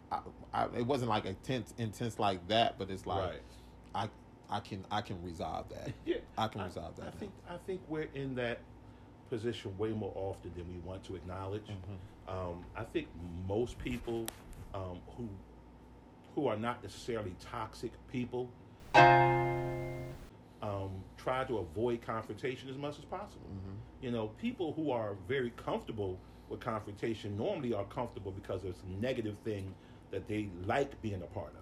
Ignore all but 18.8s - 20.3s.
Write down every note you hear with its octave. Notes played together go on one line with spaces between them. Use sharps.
C3 F4 C5 D#5 G#5 A#5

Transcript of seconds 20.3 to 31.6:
um, try to avoid confrontation as much as possible. Mm-hmm. You know, people who are very comfortable with confrontation normally are comfortable because it's a negative thing that they like being a part of.